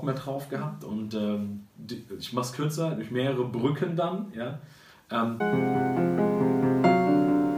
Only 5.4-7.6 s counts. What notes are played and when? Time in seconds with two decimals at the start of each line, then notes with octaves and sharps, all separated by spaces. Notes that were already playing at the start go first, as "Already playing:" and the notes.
Already playing: F3 G#3 F#5
5.52 C3
5.75 C3
5.96 F3
6.18 G#3
6.40 C3
6.62 C3
6.84 F#3 F5
7.06 D3
7.28 D3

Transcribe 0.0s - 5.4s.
mehr drauf gehabt. Und ähm, ich mach's kürzer, durch mehrere Brücken dann, ja, ähm,